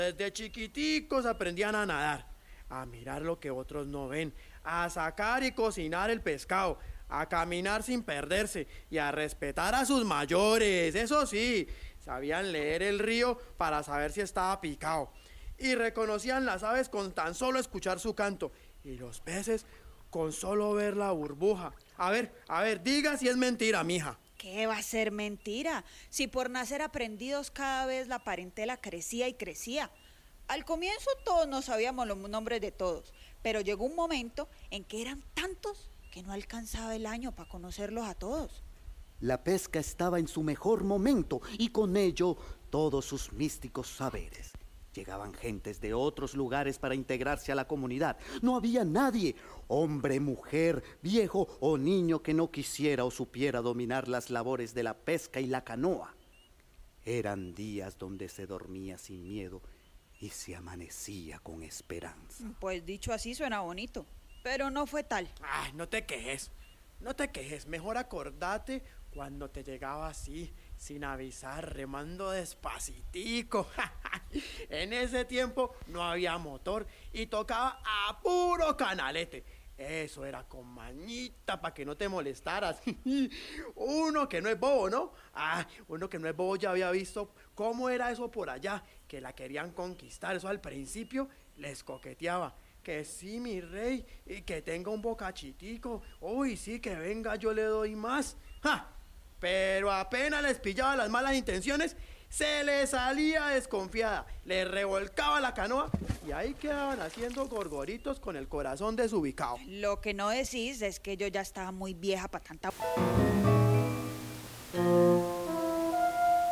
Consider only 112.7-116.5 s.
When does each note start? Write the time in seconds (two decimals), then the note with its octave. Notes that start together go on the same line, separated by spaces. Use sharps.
112.80 B4 E5 A5
112.97 F2 A#2 E3 F#3
113.15 D1 G#3 C4 D#5
113.33 G3
113.44 A#2 D#4 G#4 D5 E5 C#6 D6
113.74 B3 D7
114.74 A#2 F3 A#3 C4
115.47 E4
115.92 F5